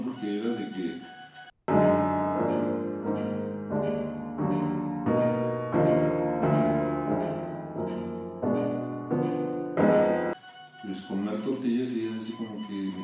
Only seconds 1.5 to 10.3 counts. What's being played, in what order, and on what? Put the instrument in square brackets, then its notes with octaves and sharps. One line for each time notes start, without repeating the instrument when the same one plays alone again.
[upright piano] F#2 D3 G#3 D#4
G#2 F3 A#3 D4
G#2 D#3 A#3
D#2 D3 G#3 D4
D#2 D3 F#3
B2 A#3 D#4
D#2 D3 F3 A#3 D#4
D2 D3 F3 A#3
F2 D#3 G#3
F#2 F3 A#3
B2 G#3 B3 D4
D3 F3 B3
F2 F3 G#3 B3 D#4